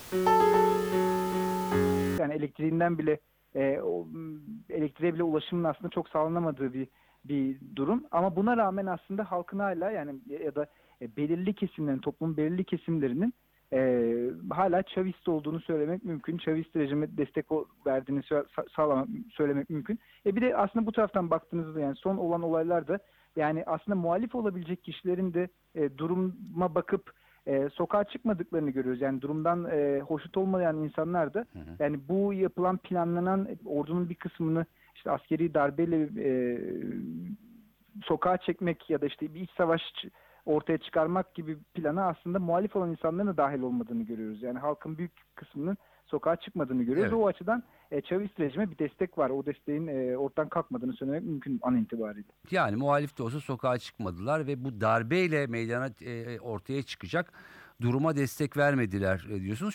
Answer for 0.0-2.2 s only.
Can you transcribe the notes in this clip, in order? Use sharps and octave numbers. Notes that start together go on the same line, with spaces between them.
F#3
A4
G#4
F#3 A4
F#3
F#3
F#2 G#4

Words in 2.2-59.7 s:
yani elektriğinden bile e, o, elektriğe bile ulaşımın aslında çok sağlanamadığı bir bir durum. Ama buna rağmen aslında halkın hala yani ya da e, belirli kesimlerin, toplumun belirli kesimlerinin e, hala Chavist olduğunu söylemek mümkün. Chavist rejime destek verdiğini sağlamak, söylemek mümkün. E bir de aslında bu taraftan baktığınızda yani son olan olaylarda yani aslında muhalif olabilecek kişilerin de e, duruma bakıp e, sokağa çıkmadıklarını görüyoruz. Yani durumdan e, hoşnut olmayan insanlar da hı hı. yani bu yapılan planlanan ordunun bir kısmını işte askeri darbeyle e, sokağa çekmek ya da işte bir iç savaş ortaya çıkarmak gibi plana aslında muhalif olan insanların da dahil olmadığını görüyoruz. Yani halkın büyük kısmının sokağa çıkmadığını görüyoruz. Evet. O açıdan e, Chavist rejime bir destek var. O desteğin e, ortadan kalkmadığını söylemek mümkün an itibariyle. Yani muhalif de olsa sokağa çıkmadılar ve bu darbeyle meydana e, ortaya çıkacak duruma destek vermediler e, diyorsunuz.